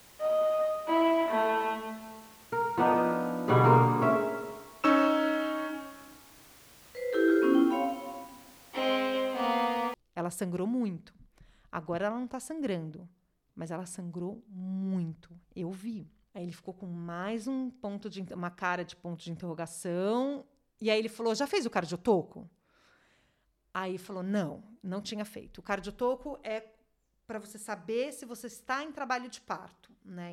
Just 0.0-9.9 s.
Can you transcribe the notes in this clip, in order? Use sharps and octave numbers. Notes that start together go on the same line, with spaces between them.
D#5
E4
A3
A#4
F3 B3 D4 D#4
B2 D3 G3 G#4
A#3 G#4 A#4 C5
C#4 E5
C#4 D#4 C#6 E6 E7
B4 C5
E4 G4 A4
F4 G4 C5
B3 C#4 E4
G5
C4 C#5 F5 B5
G#3 C4
A#3 B3